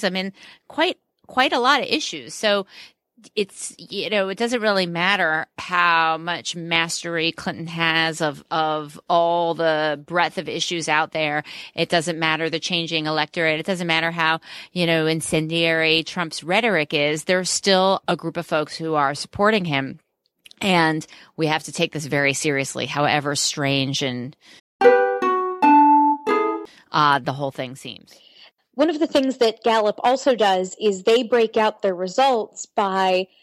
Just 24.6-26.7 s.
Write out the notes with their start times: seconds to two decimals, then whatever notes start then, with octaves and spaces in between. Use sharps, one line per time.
24.81 G4 B4
25.22 F#4
25.62 D4 A5
26.27 E4 G#4 A4